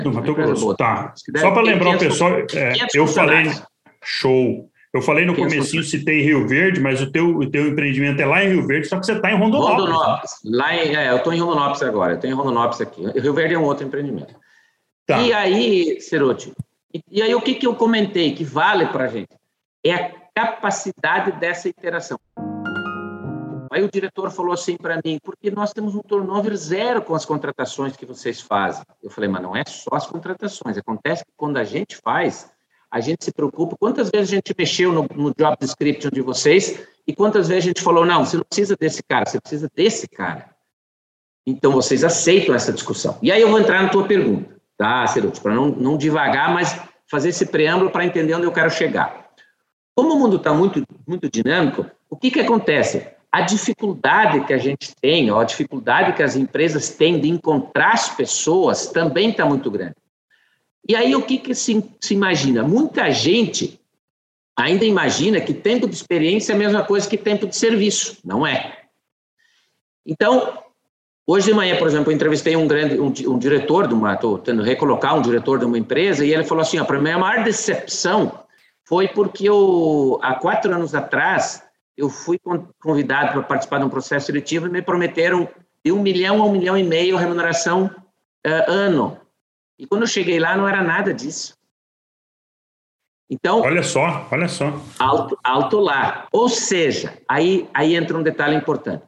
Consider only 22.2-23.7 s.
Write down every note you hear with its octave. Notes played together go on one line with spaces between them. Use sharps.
G#2 D#3 A#3
G2 F3 G#3 F6
F6
D#6
G2 F3 G#3
C3 D#3 A#3
C3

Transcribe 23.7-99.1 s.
Aí o diretor falou assim para mim, porque nós temos um turnover zero com as contratações que vocês fazem. Eu falei, mas não é só as contratações, acontece que quando a gente faz, a gente se preocupa. Quantas vezes a gente mexeu no, no job description de vocês e quantas vezes a gente falou, não, você não precisa desse cara, você precisa desse cara. Então, vocês aceitam essa discussão. E aí eu vou entrar na tua pergunta, tá, Ceruti? Para não, não devagar, mas fazer esse preâmbulo para entender onde eu quero chegar. Como o mundo está muito, muito dinâmico, o que, que acontece? A dificuldade que a gente tem, ou a dificuldade que as empresas têm de encontrar as pessoas também está muito grande. E aí o que, que se, se imagina? Muita gente ainda imagina que tempo de experiência é a mesma coisa que tempo de serviço. Não é. Então, hoje de manhã, por exemplo, eu entrevistei um grande um, um diretor de uma, estou tentando recolocar um diretor de uma empresa, e ele falou assim: para mim a maior decepção foi porque eu, há quatro anos atrás, eu fui convidado para participar de um processo seletivo e me prometeram de um milhão a um milhão e meio remuneração uh, ano. E quando eu cheguei lá, não era nada disso. Então, olha só, olha só. Alto, alto lá. Ou seja, aí, aí entra um detalhe importante.